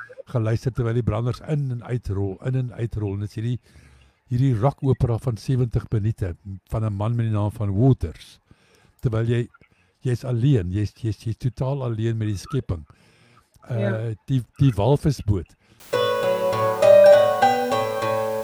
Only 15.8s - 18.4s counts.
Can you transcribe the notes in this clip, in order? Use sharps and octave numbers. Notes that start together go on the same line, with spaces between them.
A2 B4
F#3
A2
G3 D#5
G5
A2 F#5
B3 G5
A2 G5
A2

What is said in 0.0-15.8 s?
geluister terwyl die branders in en uitrol, in en uitrol. En dit is hierdie hierdie rock opera van 70 minute van 'n man met die naam van Waters. Terwyl jy jy's alleen, jy's jy's jy's totaal alleen met die skepping. Uh Ja. die die walvisboot